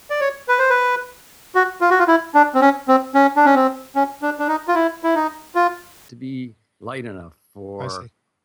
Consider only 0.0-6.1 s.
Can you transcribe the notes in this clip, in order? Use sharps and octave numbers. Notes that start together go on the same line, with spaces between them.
D5
C#5
B4
C5
B4
F#4
F4
F#4
F4
E4
D4
C4
C#4
C4
C#4
D4
C#4
C4
C#4
D4
D4
D#4
F4
E4
E4
D#4
F4